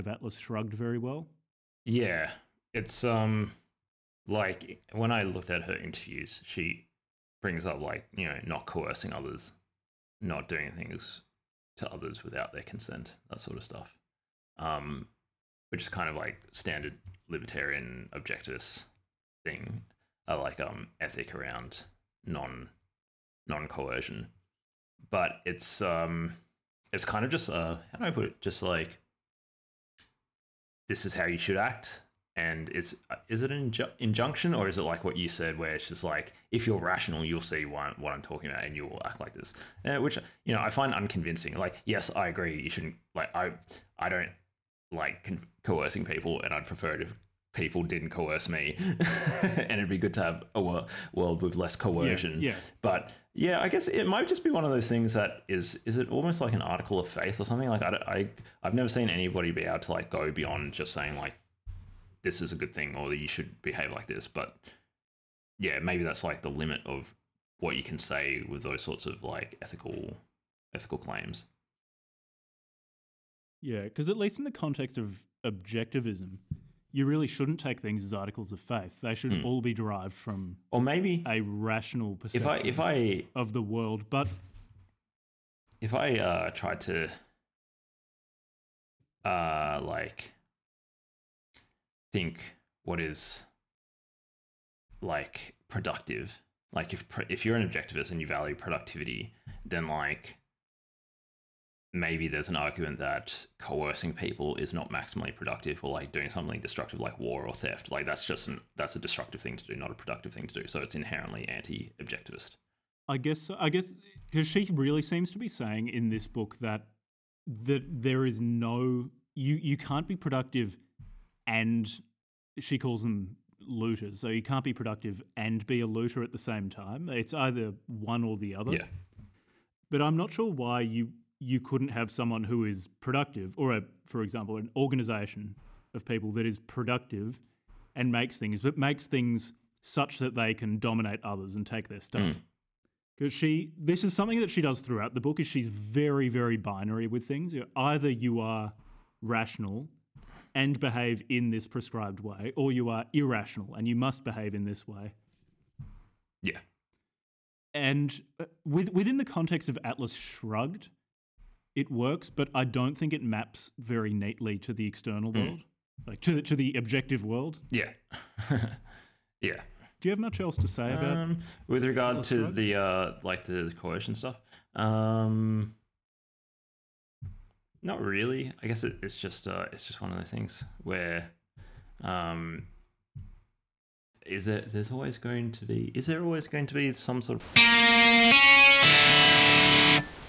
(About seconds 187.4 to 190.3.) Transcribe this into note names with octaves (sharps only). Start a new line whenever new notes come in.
A#3
C#4
D3 E4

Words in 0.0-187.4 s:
of Atlas Shrugged very well. Yeah, it's um like when I looked at her interviews, she brings up like you know not coercing others, not doing things to others without their consent, that sort of stuff. Um, which is kind of like standard libertarian objectivist thing, uh, like um ethic around non non coercion. But it's um it's kind of just uh how do I put it? Just like this is how you should act and is is it an inju- injunction or is it like what you said where it's just like if you're rational you'll see what, what i'm talking about and you will act like this. Uh, which you know i find unconvincing. Like yes i agree. You shouldn't like i i don't like con- coercing people and i'd prefer it if people didn't coerce me. And it'd be good to have a wor- world with less coercion. yeah. but yeah, I guess it might just be one of those things that is is it almost like an article of faith or something? Like I, I I've never seen anybody be able to like go beyond just saying like this is a good thing or you should behave like this. But yeah, maybe that's like the limit of what you can say with those sorts of like ethical ethical claims. Yeah, because at least in the context of objectivism, you really shouldn't take things as articles of faith. They should all be derived from Or maybe a rational if I if I of the world. But if I uh, tried to uh, like think what is like productive, like if if you're an objectivist and you value productivity, then like maybe there's an argument that coercing people is not maximally productive or like doing something destructive like war or theft. Like that's just an that's a destructive thing to do not a productive thing to do. So it's inherently anti-objectivist. I guess I guess because she really seems to be saying in this book that that there is no you you can't be productive and she calls them looters. So you can't be productive and be a looter at the same time. It's either one or the other. yeah But I'm not sure why you you couldn't have someone who is productive, or a, for example, an organization of people that is productive and makes things, but makes things such that they can dominate others and take their stuff. Hmm. Because she, this is something that she does throughout the book. Is she's very, very binary with things. Either you are rational and behave in this prescribed way, or you are irrational and you must behave in this way. Yeah. And uh, with, within the context of Atlas Shrugged, it works, but I don't think it maps very neatly to the external Mm. world, like to, to the objective world. Yeah. yeah. Do you have much else to say about Um, with regard Atlas to Shrugged? the uh, like the coercion stuff, um, not really. I guess it, it's just uh, it's just one of those things where, um, is there there's always going to be is there always going to be some sort